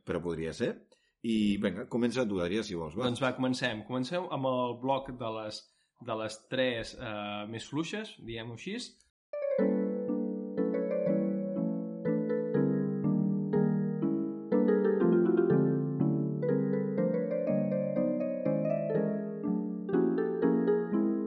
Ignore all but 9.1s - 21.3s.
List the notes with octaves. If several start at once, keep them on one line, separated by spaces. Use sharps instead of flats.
D5
C#5
C5
G3 A#3 C#4 E4 A4 B4
G3 A#3 D4
F#3 A3 C#4 E4 A4 B4
B4 C#5
C5 D5
E3 G3 A#3 C#4 E4 B4 C#5
F3 A3 C#4 E4
E3 A3 D4 A4 B4
A4 B4
D3 G3 C4 E4 G#4 A#4
D#3 G3 A#3 D4
D#3 G3 A#3 G#4 A#4
G#3 C#4 E4
G3 A#3 D4 A4 B4
G#4 A#4
G4 A4
F3 A3 C4 F4 G4
F4
E4 F#4
F4 G4
D3 F3 G#3 C4 G4 A4
D3 F#3 A3 C#4 E4
B4
D3 G3 C4 G#4 A#4
A4 B4
F3 A3 D4 A#4 C5
B4 C#5
C5 D5
D3 G3 A#3 D4 C#5 D#5
C5 D5
F#3 B3 D#4 C5 D5
C#5 D#5
D#3 G#3 C#4 E4 C5 D5
D#5
D5 E5
A4
E3 G#3 C#4 G#4 A#4
F#3 A3 D4
G4
F3 A#3 C#4 E4 F#4 G#4
G4 A4
F3 A#3 C#4 E4 G#4 A#4
G#4 A#4
G#3 C4 E4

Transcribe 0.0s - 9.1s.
però podria ser. I vinga, comença tu, Adrià, si vols. Va. Doncs va, comencem. Comencem amb el bloc de les, de les tres uh, més fluixes, diguem-ho així.